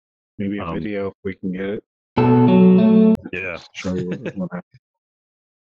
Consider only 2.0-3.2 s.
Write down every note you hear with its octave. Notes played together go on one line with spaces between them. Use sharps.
B2 A4
F#3
A3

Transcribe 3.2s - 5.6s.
yeah. Show you what, what happened.